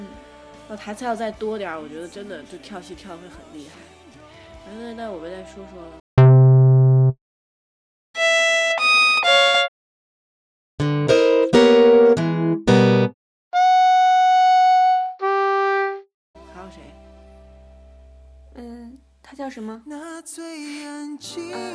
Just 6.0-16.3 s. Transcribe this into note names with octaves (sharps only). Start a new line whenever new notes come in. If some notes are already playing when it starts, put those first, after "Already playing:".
C3
E5
D#6
C#5 F5
G2 D3
E4 A#4 C5 D5 D#5
A#3 B3 G4 A#4 C#5
E3 G#3
B2 G3 B3 A#4
F#5
G4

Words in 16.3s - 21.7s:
还有谁？嗯，他叫什么？那最安静